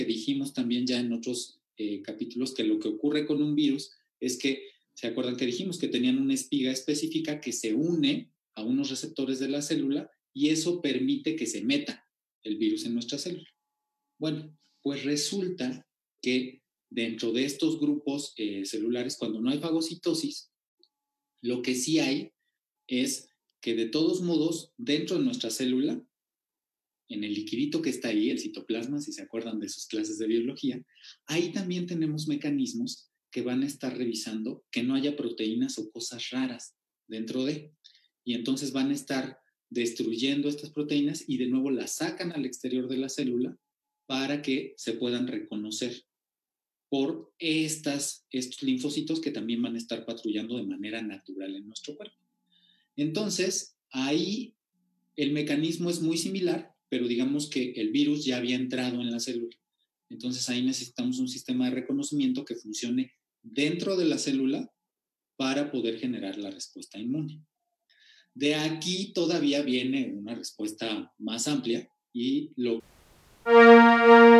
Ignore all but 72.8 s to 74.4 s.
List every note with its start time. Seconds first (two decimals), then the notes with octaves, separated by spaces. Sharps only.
73.45 A#3 A#4
74.03 A#3 A#4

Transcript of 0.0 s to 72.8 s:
dijimos también ya en otros eh, capítulos que lo que ocurre con un virus es que ¿Se acuerdan que dijimos que tenían una espiga específica que se une a unos receptores de la célula y eso permite que se meta el virus en nuestra célula? Bueno, pues resulta que dentro de estos grupos eh, celulares, cuando no hay fagocitosis, lo que sí hay es que de todos modos, dentro de nuestra célula, en el liquidito que está ahí, el citoplasma, si se acuerdan de sus clases de biología, ahí también tenemos mecanismos que van a estar revisando que no haya proteínas o cosas raras dentro de. Y entonces van a estar destruyendo estas proteínas y de nuevo las sacan al exterior de la célula para que se puedan reconocer por estas, estos linfocitos que también van a estar patrullando de manera natural en nuestro cuerpo. Entonces, ahí el mecanismo es muy similar, pero digamos que el virus ya había entrado en la célula. Entonces ahí necesitamos un sistema de reconocimiento que funcione dentro de la célula para poder generar la respuesta inmune. De aquí todavía viene una respuesta más amplia y lo